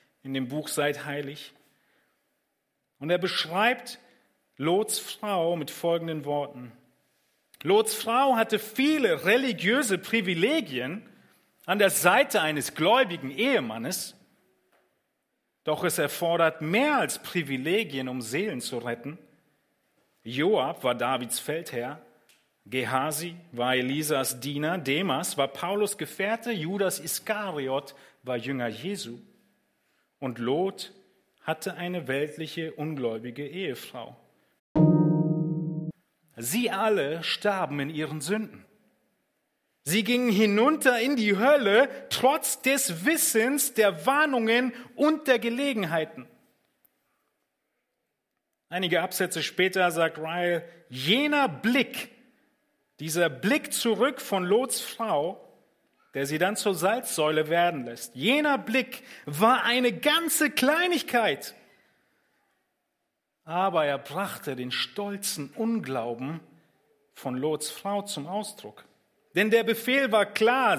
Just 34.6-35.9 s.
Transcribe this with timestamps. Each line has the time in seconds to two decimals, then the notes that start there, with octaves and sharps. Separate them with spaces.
34.76 D3 D#3 F3 F#3 D#4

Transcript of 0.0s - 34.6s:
in dem Buch Seid heilig. Und er beschreibt Lots Frau mit folgenden Worten. Lots Frau hatte viele religiöse Privilegien an der Seite eines gläubigen Ehemannes, doch es erfordert mehr als Privilegien, um Seelen zu retten. Joab war Davids Feldherr, Gehasi war Elisas Diener, Demas war Paulus Gefährte, Judas Iskariot war Jünger Jesu und Lot hatte eine weltliche, ungläubige Ehefrau.